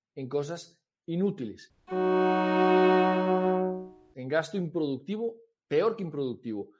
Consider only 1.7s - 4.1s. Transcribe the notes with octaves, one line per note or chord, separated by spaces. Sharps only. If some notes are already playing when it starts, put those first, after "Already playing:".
F#3 D#4 F#4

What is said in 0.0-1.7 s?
en cosas inútiles,